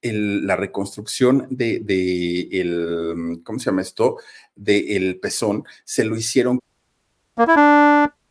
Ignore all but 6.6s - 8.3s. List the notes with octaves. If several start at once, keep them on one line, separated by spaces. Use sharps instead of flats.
A#3
E4
D4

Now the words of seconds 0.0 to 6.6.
la reconstrucción de, de, el, ¿cómo se llama esto? De el pezón, se lo hicieron